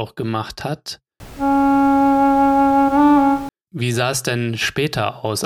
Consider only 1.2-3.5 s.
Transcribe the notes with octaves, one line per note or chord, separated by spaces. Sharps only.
C#4
C#4
D4
C#4